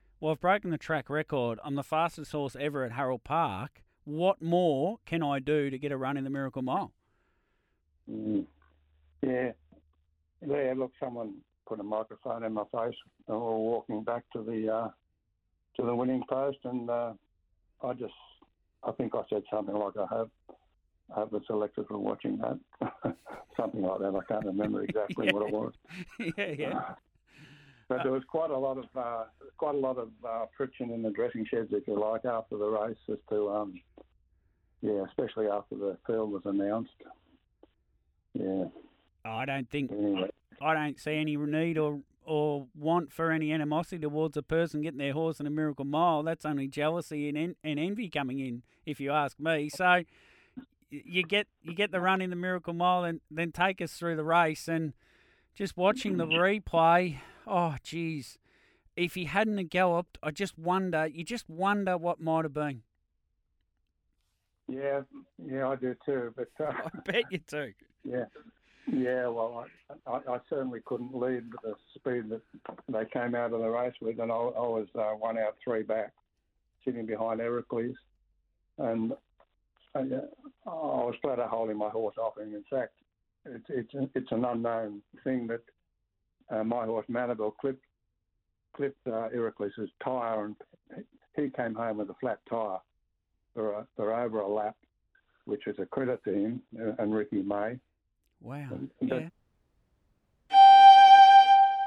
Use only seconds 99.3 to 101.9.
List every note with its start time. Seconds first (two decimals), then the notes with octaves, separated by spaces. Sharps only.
100.53 G5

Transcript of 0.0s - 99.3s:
"Well, I've broken the track record. I'm the fastest horse ever at Harold Park. What more can I do to get a run in the Miracle Mile?" Mm. Yeah, yeah. Look, someone put a microphone in my face. And we were walking back to the uh, to the winning post, and uh, I just, I think I said something like, "I hope, I hope the selectors were watching that," something like that. I can't remember exactly what it was. yeah, yeah. But there was quite a lot of uh, quite a lot of uh, friction in the dressing sheds, if you like, after the race, as to um, yeah, especially after the field was announced. Yeah. I don't think Anyway, I don't see any need or or want for any animosity towards a person getting their horse in a miracle mile. That's only jealousy and, en- and envy coming in, if you ask me. So you get you get the run in the miracle mile, and then take us through the race and just watching the replay. Oh, geez, if he hadn't galloped, I just wonder. You just wonder what might have been. yeah, yeah, I do too. But uh, I bet you do. yeah, yeah. Well, I, I, I certainly couldn't lead the speed that they came out of the race with, and I, I was uh, one out, three back, sitting behind Iraklis, and I, uh, I was flat out holding my horse off him. In fact, it's it's it's an unknown thing that uh, my horse Menaville clipped clipped uh, tyre, and he came home with a flat tyre for a, for over a lap, which is a credit to him uh, and Ricky May. Wow. Yeah.